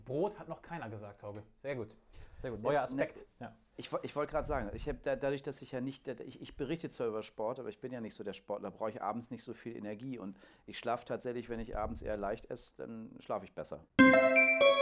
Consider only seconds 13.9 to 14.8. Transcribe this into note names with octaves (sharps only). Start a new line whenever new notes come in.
C4
E5
D7
C#5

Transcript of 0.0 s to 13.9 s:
Brot hat noch keiner gesagt, Torge. Sehr gut. Sehr gut. Neuer Aspekt. Ne, ja. Ich, ich wollte gerade sagen, ich da, dadurch, dass ich ja nicht, ich, ich, berichte zwar über Sport, aber ich bin ja nicht so der Sportler, brauche ich abends nicht so viel Energie. Und ich schlafe tatsächlich, wenn ich abends eher leicht esse, dann schlafe ich besser.